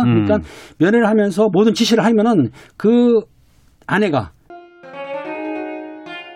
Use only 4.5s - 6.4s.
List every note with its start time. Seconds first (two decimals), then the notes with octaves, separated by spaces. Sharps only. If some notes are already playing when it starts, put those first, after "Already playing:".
Already playing: F4
4.83 C4
4.93 C#4
5.04 C#4
5.13 D4
5.24 D#4 F#4
5.34 G#4
5.44 G#4
5.55 F#4
6.06 F4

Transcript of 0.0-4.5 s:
음. 그러니까 면회를 하면서 모든 지시를 하면은 그 아내가